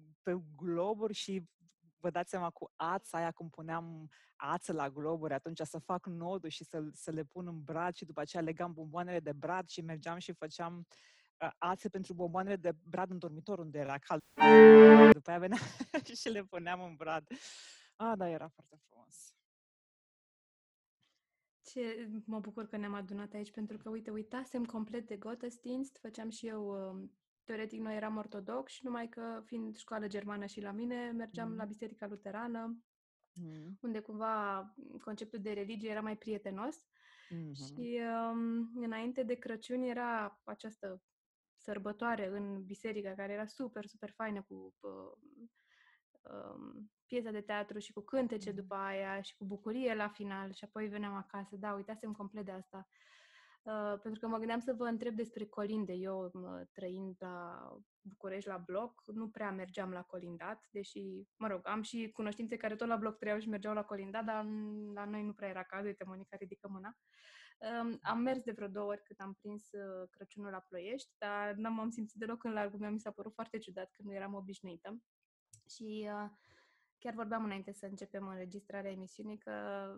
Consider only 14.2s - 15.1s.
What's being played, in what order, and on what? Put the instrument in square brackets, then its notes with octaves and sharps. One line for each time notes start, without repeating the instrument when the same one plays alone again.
[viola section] D3 A3 D4 G5 A#5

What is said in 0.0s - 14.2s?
pe globuri și vă dați seama cu ața aia, cum puneam ață la globuri, atunci să fac nodul și să, să le pun în brad și după aceea legam bomboanele de brad și mergeam și făceam uh, ațe pentru bomboanele de brad în dormitor unde era cald.